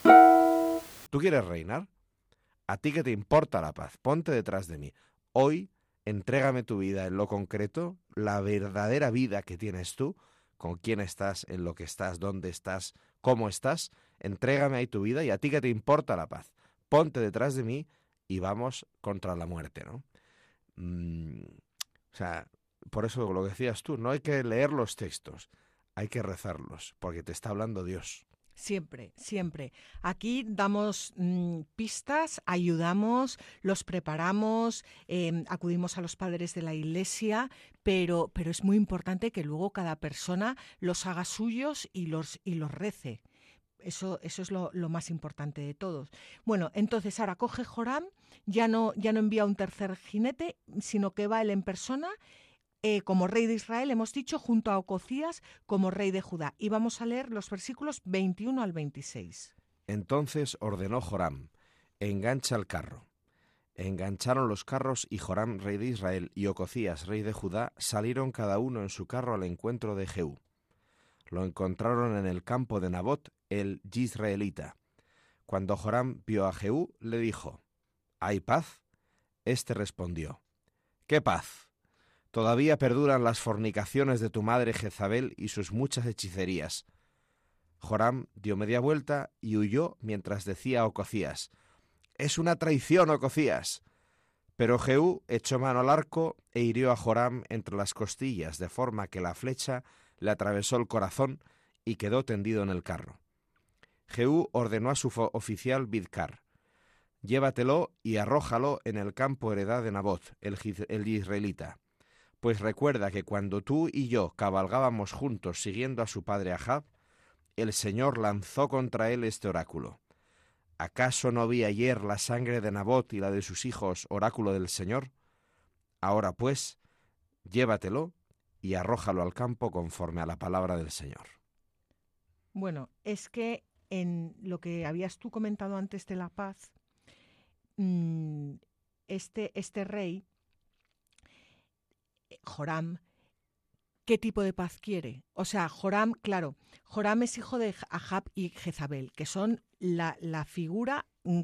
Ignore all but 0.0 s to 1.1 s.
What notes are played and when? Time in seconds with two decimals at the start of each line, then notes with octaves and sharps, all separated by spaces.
0.05 E4 A#4 F#5